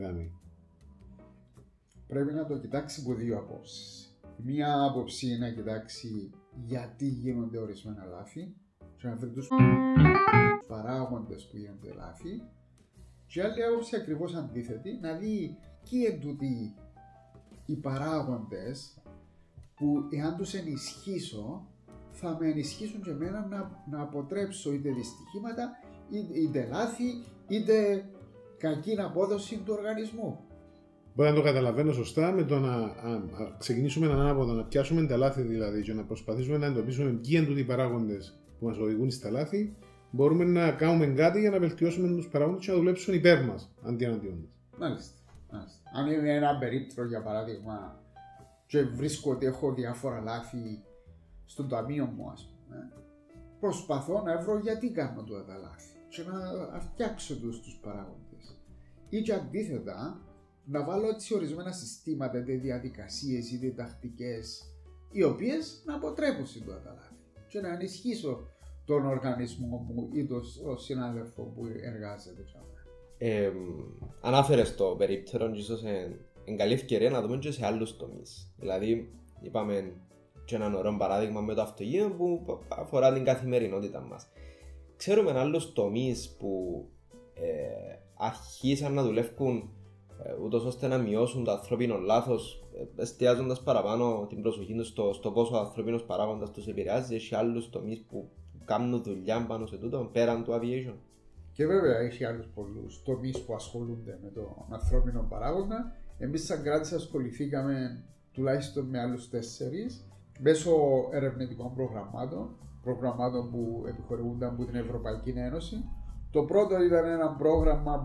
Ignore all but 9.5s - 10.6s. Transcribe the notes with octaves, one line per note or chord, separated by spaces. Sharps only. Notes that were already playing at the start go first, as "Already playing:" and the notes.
Already playing: C4
C2 B2
D#2 D3
F#4
G4
A4
B1 A#2 G#4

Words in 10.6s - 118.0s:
παράγοντες που γίνονται λάθη. Και άλλη άποψη ακριβώς αντίθετη, να δει ποιοι εντούτοι οι παράγοντες που εάν τους ενισχύσω θα με ενισχύσουν και εμένα να, να αποτρέψω είτε δυστυχήματα είτε, είτε λάθη είτε κακή απόδοση του οργανισμού. Μπορεί να το καταλαβαίνω σωστά με το να α, ξεκινήσουμε έναν ανάποδο, να πιάσουμε τα λάθη δηλαδή και να προσπαθήσουμε να εντοπίσουμε ποιοι είναι οι παράγοντες που μας οδηγούν στα λάθη, μπορούμε να κάνουμε κάτι για να βελτιώσουμε τους παράγοντες και να δουλέψουν υπέρ μας αντί εναντίον μας. Μάλιστα. Μάλιστα. Αν είναι ένα περίπτωρο για παράδειγμα και βρίσκω ότι έχω διάφορα λάθη στον ταμείο μου, ας πούμε, προσπαθώ να βρω γιατί κάνω τώρα τα λάθη και να φτιάξω τους, τους παράγοντες. Ή και αντίθετα, να βάλω έτσι ορισμένα συστήματα, είτε διαδικασίες είτε τακτικές, οι οποίες να αποτρέπουν στην λάθη και να ενισχύσω τον οργανισμό μου ή τον συνάδελφο που εργάζεται. Ε, Ανάφερες το περίπτερο, ίσως είναι καλή ευκαιρία να δούμε και σε άλλους τομείς. Δηλαδή, είπαμε και ένα ωραίο παράδειγμα με το αυτοκίνητο που αφορά την καθημερινότητα μας. Ξέρουμε άλλους τομείς που ε, αρχίσαν να δουλεύουν ε, ούτως ώστε να μειώσουν το ανθρώπινο λάθος, ε, εστιάζοντας παραπάνω την προσοχή τους στο, στο πόσο ο ανθρώπινος παράγοντας τους επηρεάζει. Έχει άλλους τομείς που κάνουν δουλειά πάνω σε τούτο πέραν του aviation. Και βέβαια έχει άλλους πολλούς τομείς που ασχολούνται με τον ανθρώπινο παράγοντα. Εμείς, σαν κράτη, ασχοληθήκαμε τουλάχιστον με άλλους τέσσερις μέσω ερευνητικών προγραμμάτων προγραμμάτων που επιχορηγούνταν από την Ευρωπαϊκή Ένωση. Το πρώτο ήταν ένα πρόγραμμα